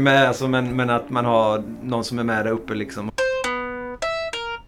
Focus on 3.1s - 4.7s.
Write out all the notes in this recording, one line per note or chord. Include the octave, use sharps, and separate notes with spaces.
C5
B3
E5
A#4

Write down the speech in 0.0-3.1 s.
är med alltså, men, men att man har någon som är med där uppe liksom